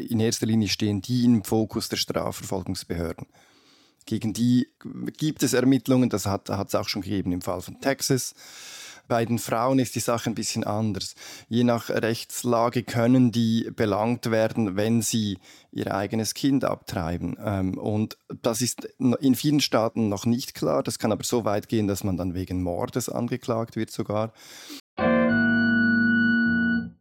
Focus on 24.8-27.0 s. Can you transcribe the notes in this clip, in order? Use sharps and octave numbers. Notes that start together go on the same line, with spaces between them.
F2 D3 D#3 A#3 E4 F#4 C5 D5
G#1 F#6
D#1 F2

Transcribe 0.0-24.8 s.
In erster Linie stehen die im Fokus der Strafverfolgungsbehörden. Gegen die gibt es Ermittlungen, das hat es auch schon gegeben im Fall von Texas. Bei den Frauen ist die Sache ein bisschen anders. Je nach Rechtslage können die belangt werden, wenn sie ihr eigenes Kind abtreiben. Ähm, und das ist in vielen Staaten noch nicht klar. Das kann aber so weit gehen, dass man dann wegen Mordes angeklagt wird sogar.